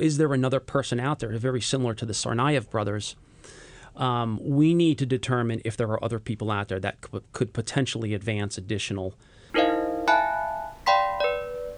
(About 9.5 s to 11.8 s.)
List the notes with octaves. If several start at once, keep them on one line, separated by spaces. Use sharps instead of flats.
D#4 E4 A#4 C5 D#5 F5
E5 F5 G#5 A5 B5 F#6
D5 F5 G5 B5 C6 B6
B4 D5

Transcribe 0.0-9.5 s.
Is there another person out there very similar to the Tsarnaev brothers? Um, we need to determine if there are other people out there that could potentially advance additional